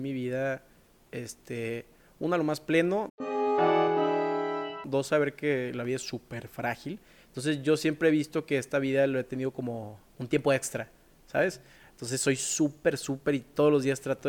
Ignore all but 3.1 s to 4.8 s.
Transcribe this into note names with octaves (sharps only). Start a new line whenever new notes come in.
C4 G4 G#4 D#5
E3 F#4 D5 D#5 F#5 G5 A5 D6
D4 D#5 E5 G5 B5